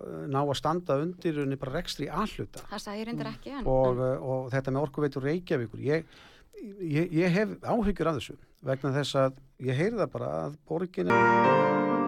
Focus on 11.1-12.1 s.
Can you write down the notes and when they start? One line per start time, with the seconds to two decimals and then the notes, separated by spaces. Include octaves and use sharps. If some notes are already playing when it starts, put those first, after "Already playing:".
Already playing: A#2 G3 A#3 A#4
11.44 D3 G3 A#3 C5
11.91 A#3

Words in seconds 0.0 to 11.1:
ná að standa undir unni bara rekstri alluta Það sagði ég reyndar ekki en, og, en og þetta með orkuveitur Reykjavíkur ég, ég, ég hef áhyggjur af þessu vegna þess að ég heyri það bara að borgin